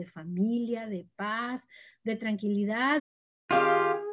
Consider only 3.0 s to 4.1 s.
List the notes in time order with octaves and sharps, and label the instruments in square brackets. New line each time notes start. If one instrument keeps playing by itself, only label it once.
[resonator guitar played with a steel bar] D#3 C4 F5 [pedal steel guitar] F4 G4 [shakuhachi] G#4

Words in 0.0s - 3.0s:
familia, de paz, de tranquilidad.